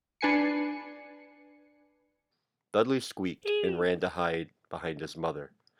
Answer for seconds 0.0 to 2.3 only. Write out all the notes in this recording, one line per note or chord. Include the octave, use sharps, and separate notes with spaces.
D4 B4 G#5 C7 C#7